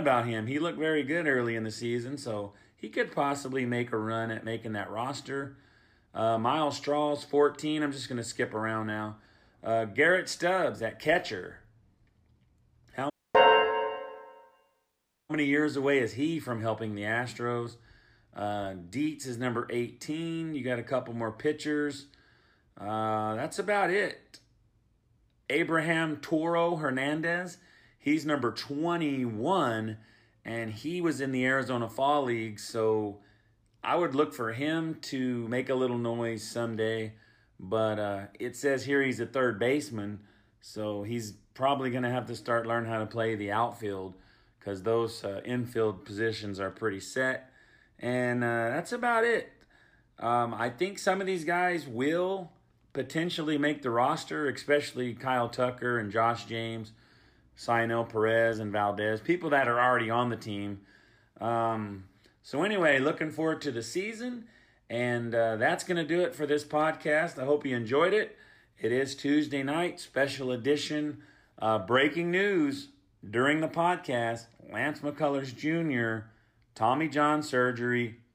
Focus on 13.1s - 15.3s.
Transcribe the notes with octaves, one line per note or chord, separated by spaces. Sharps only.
A4 C5 C#5 F#5 A#5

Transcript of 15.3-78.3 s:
many years away is he from helping the Astros? Uh, Dietz is number 18. You got a couple more pitchers. Uh, that's about it. Abraham Toro Hernandez, he's number 21, and he was in the Arizona Fall League, so I would look for him to make a little noise someday. But uh, it says here he's a third baseman, so he's probably going to have to start learning how to play the outfield because those uh, infield positions are pretty set. And uh, that's about it. Um, I think some of these guys will potentially make the roster, especially Kyle Tucker and Josh James, Cionel Perez and Valdez, people that are already on the team. Um, so, anyway, looking forward to the season. And uh, that's going to do it for this podcast. I hope you enjoyed it. It is Tuesday night, special edition. Uh, breaking news during the podcast Lance McCullers Jr., Tommy John surgery,